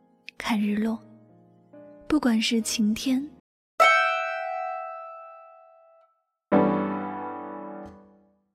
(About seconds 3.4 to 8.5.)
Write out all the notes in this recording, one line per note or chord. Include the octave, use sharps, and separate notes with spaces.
E5 F#5 G5
G2 E3 G3 B3 C#4 A4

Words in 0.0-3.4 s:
看日落，不管是晴天